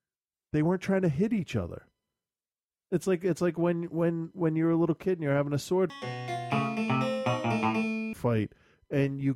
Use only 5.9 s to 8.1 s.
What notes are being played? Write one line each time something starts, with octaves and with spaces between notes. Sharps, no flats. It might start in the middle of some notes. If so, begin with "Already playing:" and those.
Already playing: C#4
B2
F4
C#3 A3
A3
C3
C4
B2 D#4
A#2
A3
A2
A3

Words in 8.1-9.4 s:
fight and you